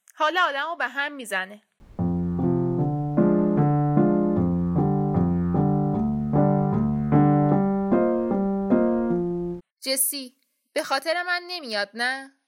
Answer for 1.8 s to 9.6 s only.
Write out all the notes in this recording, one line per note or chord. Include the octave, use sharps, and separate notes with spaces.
F2
C3 F3
D3
F3 G#3 D4 F4
D3
F3 G#3 D4 F4
F2
D3 G3
F2
D3 G3
D2
D3 G3 D4
D2
D3 G3 D4
G3
A#3 F4 C5 D#5
G3
A#3 F4 C5 D#5
F3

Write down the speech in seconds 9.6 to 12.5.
جسی به خاطر من نمیاد نه؟